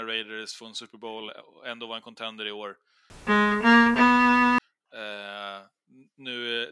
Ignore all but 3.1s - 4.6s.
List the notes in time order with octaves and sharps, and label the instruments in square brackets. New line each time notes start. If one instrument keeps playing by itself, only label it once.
[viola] G#3
A#3
B3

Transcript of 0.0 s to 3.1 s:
Raiders, få en Super Bowl, ändå vara en contender i år.